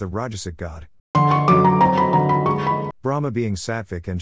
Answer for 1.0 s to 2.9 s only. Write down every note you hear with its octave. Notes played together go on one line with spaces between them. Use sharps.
D3 C6
C#6
F#2 D6
A#5
C4 A#5
B5
D3 A#5
B5
G#3 C#6
B5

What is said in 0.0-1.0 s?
the Rajasic god,